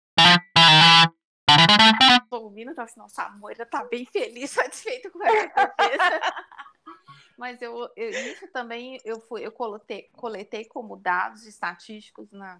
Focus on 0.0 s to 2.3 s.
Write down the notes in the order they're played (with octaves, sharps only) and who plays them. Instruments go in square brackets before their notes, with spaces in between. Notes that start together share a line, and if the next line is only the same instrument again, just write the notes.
[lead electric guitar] E3
F3
E3
D#3
E3
D3
E3
G#3
A3
C4
B3